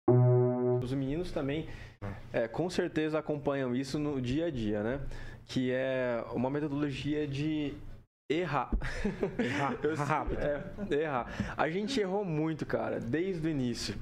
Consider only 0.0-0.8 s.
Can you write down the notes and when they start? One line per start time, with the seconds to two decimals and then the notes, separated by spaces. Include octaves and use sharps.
0.08 B2